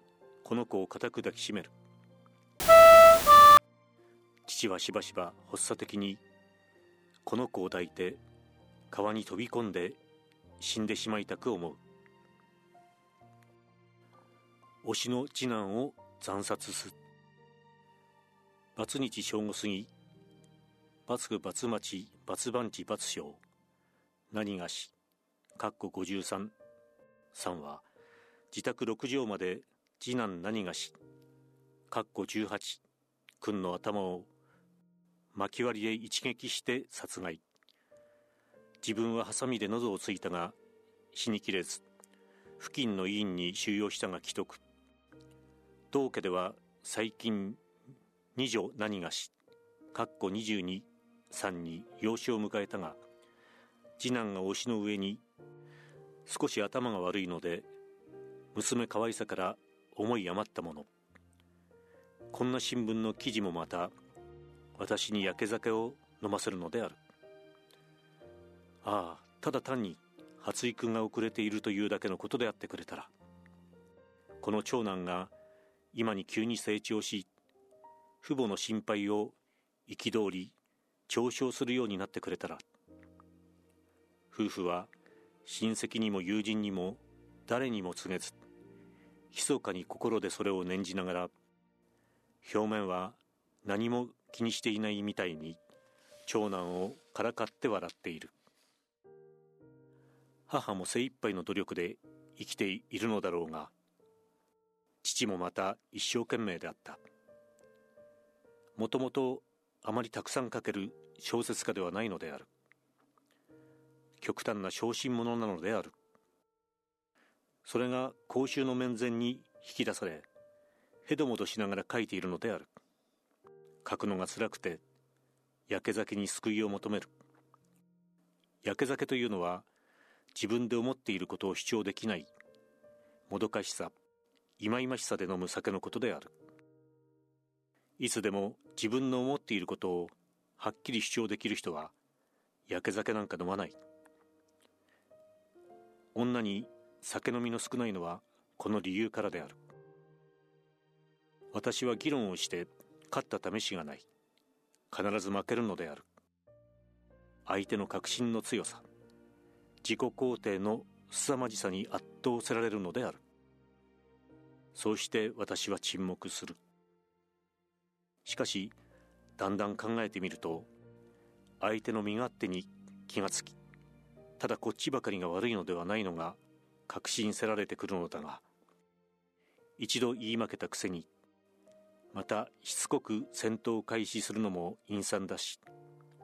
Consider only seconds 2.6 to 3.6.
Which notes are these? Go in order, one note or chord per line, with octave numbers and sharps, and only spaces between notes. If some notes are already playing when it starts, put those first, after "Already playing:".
E5
D5